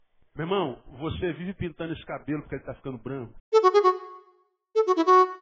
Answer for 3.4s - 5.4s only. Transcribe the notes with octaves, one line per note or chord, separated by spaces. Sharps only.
A4
F#4
G#4
F#4
A4
F#4
E4
F#4